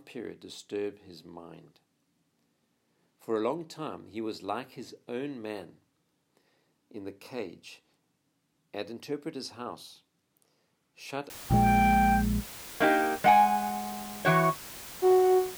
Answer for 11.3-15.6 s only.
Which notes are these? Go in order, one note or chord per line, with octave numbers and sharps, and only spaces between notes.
A#1 A#2 G#3 G5
A#3 D#4 E4 G4
G#3 F#5 G#5
E3 F#4 C#5
F#4